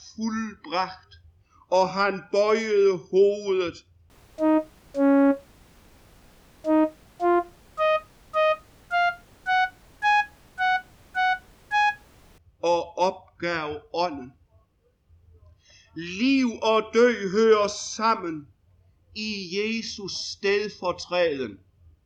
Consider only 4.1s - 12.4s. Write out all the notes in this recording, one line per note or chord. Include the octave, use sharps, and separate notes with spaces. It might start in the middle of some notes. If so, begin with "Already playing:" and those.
D#4
C#4
D#4
F4
D#5
D#5
F5
F#5
G#5
F#5
F#5
G#5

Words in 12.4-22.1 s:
og opgav ånden. Liv og død hører sammen i Jesus stedfortræden.